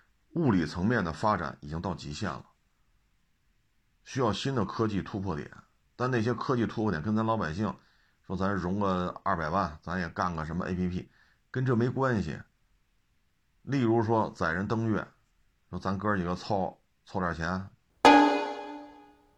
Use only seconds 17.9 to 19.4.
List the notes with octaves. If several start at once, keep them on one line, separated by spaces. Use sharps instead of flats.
D4 G#4